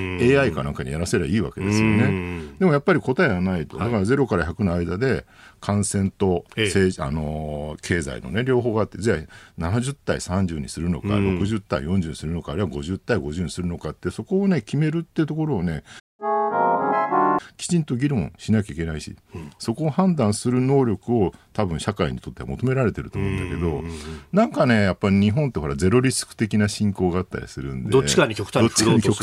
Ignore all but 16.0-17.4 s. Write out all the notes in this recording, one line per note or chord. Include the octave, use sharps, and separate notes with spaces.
A3 G#4
B2 F3 G#3 A#3 C4 A#4
D#3 F#3 G3 C4 C#4 G#4
E5 G#5 C6
D#3 G3 D4 F4 F#4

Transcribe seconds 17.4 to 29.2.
きちんと議論しなきゃいけないし、そこを判断する能力を多分社会にとっては求められてると思うんだけど、なんかね、やっぱり日本ってほら、ゼロリスク的な進行があったりするんで、どっちかに極端に触れようとする。